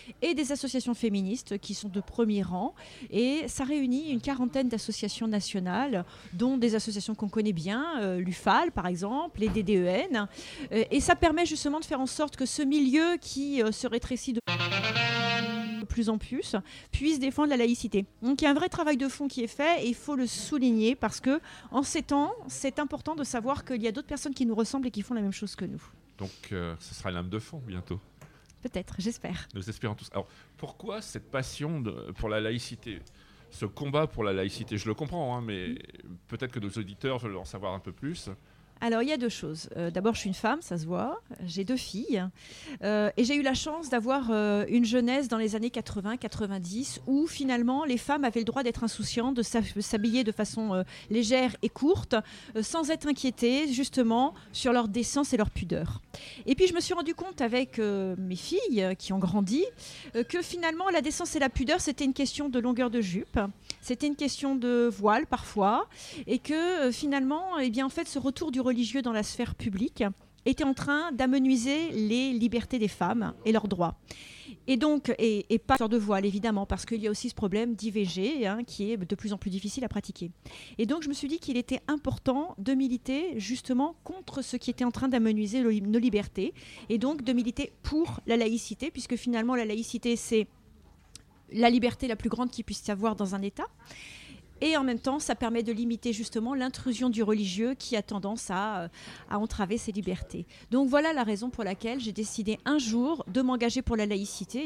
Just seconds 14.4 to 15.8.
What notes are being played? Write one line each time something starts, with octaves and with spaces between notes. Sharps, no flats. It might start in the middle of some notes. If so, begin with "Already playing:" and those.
A#2 F3
F3
C2 G3
A3
C3 A#3
G3
A3
A3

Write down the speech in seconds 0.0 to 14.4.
et des associations féministes qui sont de premier rang. Et ça réunit une quarantaine d'associations nationales, dont des associations qu'on connaît bien, l'UFAL par exemple, les DDEN. Et ça permet justement de faire en sorte que ce milieu qui se rétrécit de